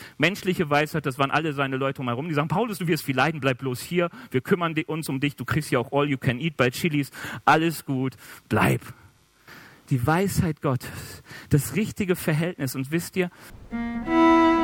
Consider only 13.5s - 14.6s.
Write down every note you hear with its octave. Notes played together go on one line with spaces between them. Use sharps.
A#3
B3 E4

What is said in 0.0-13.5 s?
Menschliche Weisheit, das waren alle seine Leute umherum. Die sagen, Paulus, du wirst viel leiden, bleib bloß hier. Wir kümmern uns um dich. Du kriegst ja auch all you can eat bei Chilis. Alles gut. Bleib die Weisheit Gottes, das richtige Verhältnis. Und wisst ihr,